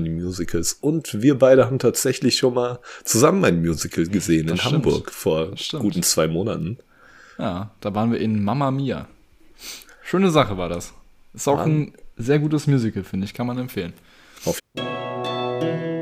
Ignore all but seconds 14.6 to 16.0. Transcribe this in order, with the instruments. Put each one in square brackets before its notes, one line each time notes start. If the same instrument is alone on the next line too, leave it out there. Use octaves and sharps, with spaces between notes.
[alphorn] B2 [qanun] C#5 E5
[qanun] E5 A5
E3